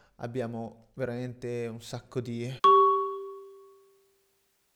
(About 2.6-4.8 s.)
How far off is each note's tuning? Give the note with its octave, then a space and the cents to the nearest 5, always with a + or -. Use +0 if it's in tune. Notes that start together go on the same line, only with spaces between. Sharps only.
G4 +0 C#6 +10